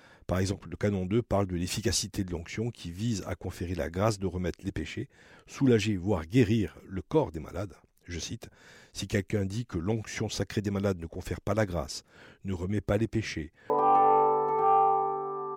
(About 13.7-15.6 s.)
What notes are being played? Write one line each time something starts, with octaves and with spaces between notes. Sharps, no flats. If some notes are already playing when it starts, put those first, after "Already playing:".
Already playing: D3 B3
G4
A4
A4
G4